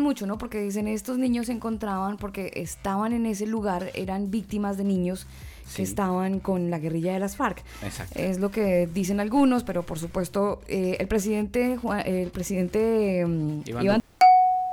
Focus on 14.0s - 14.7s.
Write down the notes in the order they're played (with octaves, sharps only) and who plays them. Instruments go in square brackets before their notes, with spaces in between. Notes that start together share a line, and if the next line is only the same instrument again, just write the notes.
[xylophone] F#5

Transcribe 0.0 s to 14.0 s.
mucho, ¿no? Porque dicen estos niños se encontraban porque estaban en ese lugar, eran víctimas de niños que estaban con la guerrilla de las FARC. Exacto. Es lo que dicen algunos, pero por supuesto eh, el presidente el presidente mm, Iván,